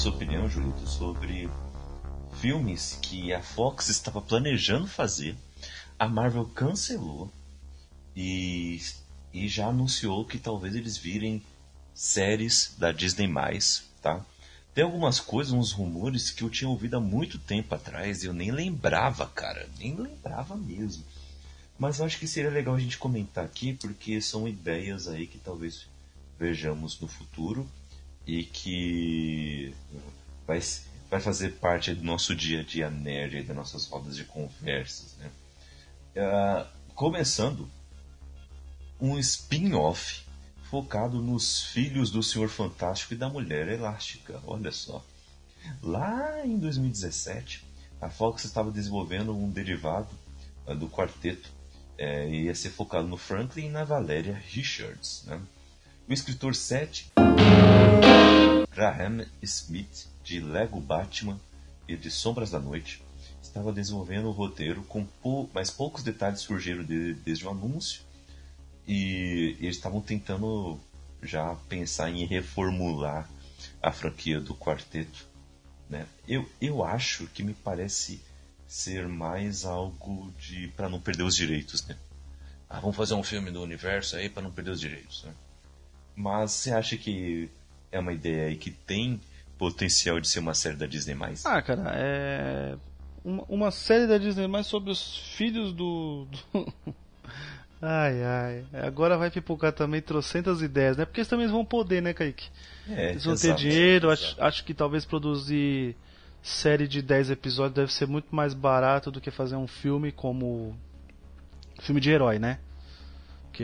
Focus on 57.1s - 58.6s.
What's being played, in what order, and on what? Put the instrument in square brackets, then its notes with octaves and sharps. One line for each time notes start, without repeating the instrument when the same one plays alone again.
[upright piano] D#1 F2 [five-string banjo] F4
[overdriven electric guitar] G#2 F#3 [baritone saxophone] G#3
[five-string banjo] A#3 C4 B4 [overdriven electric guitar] D#4 E5